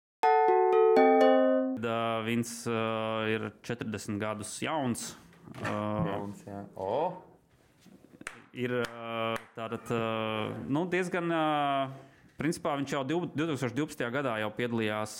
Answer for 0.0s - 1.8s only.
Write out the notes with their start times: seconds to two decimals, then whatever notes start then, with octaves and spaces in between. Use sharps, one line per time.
0.23 A4 F#5 A5
0.48 F#4
0.73 A4
0.96 C4 D#5 G5
1.21 C4 C5 D#5